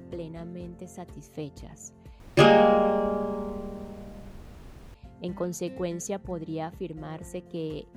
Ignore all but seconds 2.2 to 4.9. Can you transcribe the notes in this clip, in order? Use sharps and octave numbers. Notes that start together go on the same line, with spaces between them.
G3 G#3 A#3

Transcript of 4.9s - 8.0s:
En consecuencia, podría afirmarse que